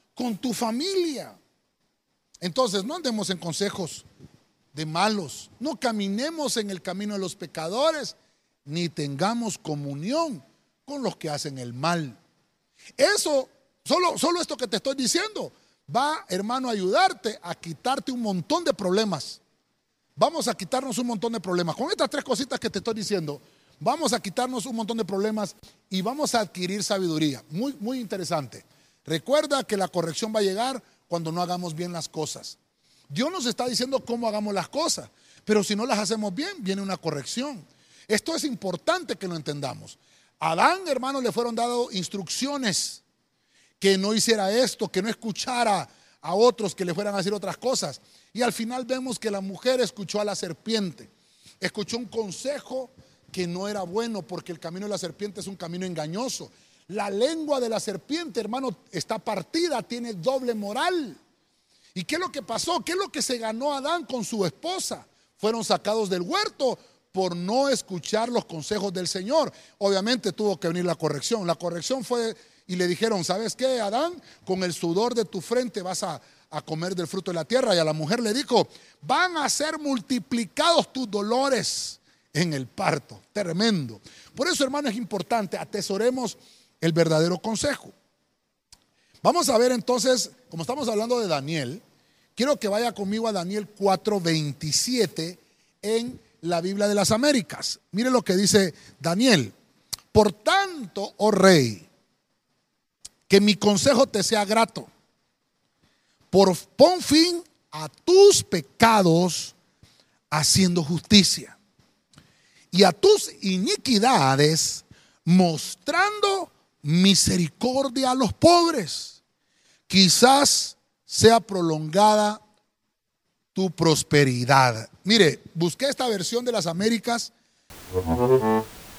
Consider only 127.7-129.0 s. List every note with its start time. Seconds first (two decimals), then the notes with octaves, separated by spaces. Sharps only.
127.90 F#2
128.02 E2
128.13 B2
128.25 C3
128.36 A2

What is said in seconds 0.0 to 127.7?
con tu familia. Entonces, no andemos en consejos de malos, no caminemos en el camino de los pecadores, ni tengamos comunión con los que hacen el mal. Eso, solo, solo esto que te estoy diciendo, va, hermano, a ayudarte a quitarte un montón de problemas. Vamos a quitarnos un montón de problemas. Con estas tres cositas que te estoy diciendo, vamos a quitarnos un montón de problemas y vamos a adquirir sabiduría. Muy, muy interesante. Recuerda que la corrección va a llegar cuando no hagamos bien las cosas. Dios nos está diciendo cómo hagamos las cosas, pero si no las hacemos bien, viene una corrección. Esto es importante que lo entendamos. A Adán, hermano, le fueron dadas instrucciones que no hiciera esto, que no escuchara a otros que le fueran a decir otras cosas. Y al final vemos que la mujer escuchó a la serpiente, escuchó un consejo que no era bueno porque el camino de la serpiente es un camino engañoso. La lengua de la serpiente, hermano, está partida, tiene doble moral. ¿Y qué es lo que pasó? ¿Qué es lo que se ganó Adán con su esposa? Fueron sacados del huerto por no escuchar los consejos del Señor. Obviamente tuvo que venir la corrección. La corrección fue y le dijeron, ¿sabes qué, Adán? Con el sudor de tu frente vas a, a comer del fruto de la tierra. Y a la mujer le dijo, van a ser multiplicados tus dolores en el parto. Tremendo. Por eso, hermano, es importante, atesoremos el verdadero consejo. Vamos a ver entonces, como estamos hablando de Daniel, quiero que vaya conmigo a Daniel 4:27 en la Biblia de las Américas. Mire lo que dice Daniel. Por tanto, oh rey, que mi consejo te sea grato. Por pon fin a tus pecados haciendo justicia y a tus iniquidades mostrando misericordia a los pobres. Quizás sea prolongada tu prosperidad. Mire, busqué esta versión de las Américas